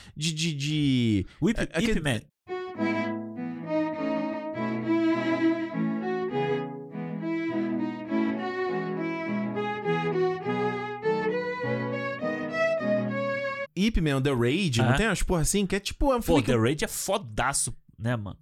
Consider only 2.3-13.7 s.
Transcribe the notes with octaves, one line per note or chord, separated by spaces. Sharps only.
F#4
A2 G#3 B3 E4
E3 B3
D#4
E3 A3 C#4 D#4
B2 A3 C#4 E4
E4
B2 G#3 C#4
E3 A3 C#4
F#4
C#3 E3 B3 G#4
E3 G#3 B3
E4
B2 G#3 B3
D#4
B2 A3 C#4 E4
F#4
E3 G#3 C#4
E4
B2 G#3 C#4
G#4
E3 B3 G#4
F#4
B2 F#3 B3 G#4
D#3 F#3 A3 A4
B4
B2 A3 C#4
C#5
D#3 G#3 B3 D#5
E5
B2 G#3 C#4 D#5
C#5